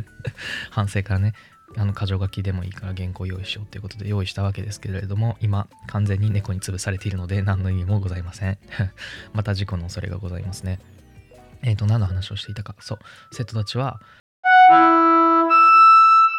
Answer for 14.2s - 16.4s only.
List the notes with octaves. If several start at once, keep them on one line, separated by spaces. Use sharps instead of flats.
F#5
E4
E6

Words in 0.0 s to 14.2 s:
反省からねあの箇条書きでもいいから原稿用意しようということで用意したわけですけれども今完全に猫に潰されているので何の意味もございません。また事故の恐れがございますね。えっ、と何の話をしていたか。そう生徒たちは